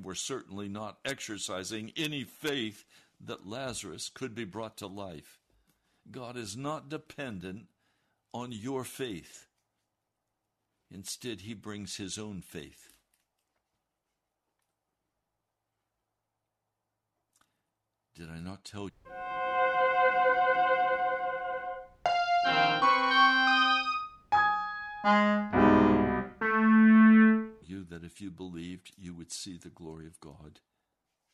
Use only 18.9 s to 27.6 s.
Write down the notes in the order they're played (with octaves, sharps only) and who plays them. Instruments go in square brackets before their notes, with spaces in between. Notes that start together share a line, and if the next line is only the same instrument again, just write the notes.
[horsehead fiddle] C5 F#5
[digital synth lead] F5
[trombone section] A#1 D#3 C4 [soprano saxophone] G5
[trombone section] C4 [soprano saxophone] B4 [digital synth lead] C#6
[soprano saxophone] G5
[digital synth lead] D#6
[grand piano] G#5 D#6 G#6
[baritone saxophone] G#3
[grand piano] C2 B2 G3 [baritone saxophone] G#2
[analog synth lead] A3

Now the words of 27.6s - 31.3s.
you that if you believed, you would see the glory of God?